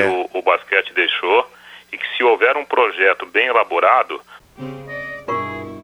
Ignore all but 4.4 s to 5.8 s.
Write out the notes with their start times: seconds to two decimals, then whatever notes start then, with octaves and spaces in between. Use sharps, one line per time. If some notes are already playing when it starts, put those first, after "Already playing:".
4.55 C#3 C4 G4
4.88 D5 D#5
5.28 G2 B2 E4 F4 G#4 A#4 C#6